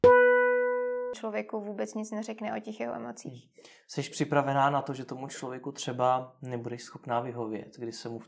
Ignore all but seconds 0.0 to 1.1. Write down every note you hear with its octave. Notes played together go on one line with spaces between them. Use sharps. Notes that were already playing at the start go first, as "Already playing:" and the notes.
B4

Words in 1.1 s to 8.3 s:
člověku vůbec nic neřekne o těch jeho emocích. Hmm. Jsi připravená na to, že tomu člověku třeba nebudeš schopná vyhovět, kdy se mu v